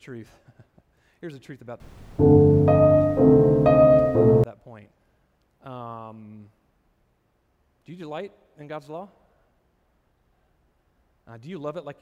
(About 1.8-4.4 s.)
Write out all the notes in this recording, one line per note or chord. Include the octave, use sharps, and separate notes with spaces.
G1 F2 D3 A3 D4
D#5
D2 C3 D#3 A3 C4
D#5
C2 A#2 A3 C4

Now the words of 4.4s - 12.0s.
that point. Um, do you delight in God's law? Uh, do you love it like